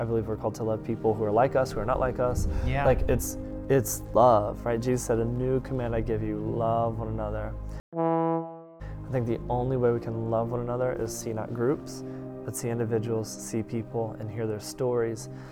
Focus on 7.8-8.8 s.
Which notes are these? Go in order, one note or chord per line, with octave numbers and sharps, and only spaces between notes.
E3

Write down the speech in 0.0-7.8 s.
I believe we're called to love people who are like us, who are not like us. Yeah. Like it's it's love, right? Jesus said, "A new command I give you: love one another."